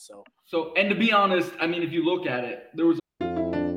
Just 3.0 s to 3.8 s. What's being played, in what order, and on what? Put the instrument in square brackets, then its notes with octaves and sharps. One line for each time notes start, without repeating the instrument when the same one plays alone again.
[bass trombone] F2 [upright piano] F4
[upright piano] E4
D4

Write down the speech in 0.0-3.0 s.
So So, and to be honest, I mean, if you look at it, there was